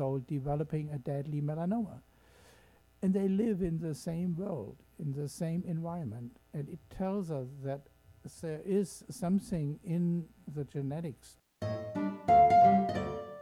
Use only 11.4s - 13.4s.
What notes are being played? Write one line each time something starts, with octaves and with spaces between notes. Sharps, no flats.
A2 D#5
G3 D4
D2 F5
F5
C3 G3
D#5
D2 D5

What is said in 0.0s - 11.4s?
old developing a deadly melanoma. And they live in the same world in the same environment. And it tells us that there is something in the genetics